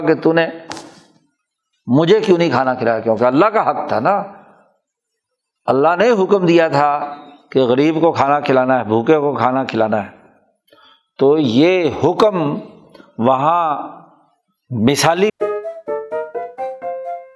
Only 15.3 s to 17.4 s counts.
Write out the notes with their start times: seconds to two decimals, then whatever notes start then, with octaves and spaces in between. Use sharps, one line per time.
15.41 G#4 D#5
15.64 E5
15.87 A4 D5
16.11 A#4 D#5
16.35 B4 F5
16.58 C5 G5
16.82 C5 F5
17.05 F5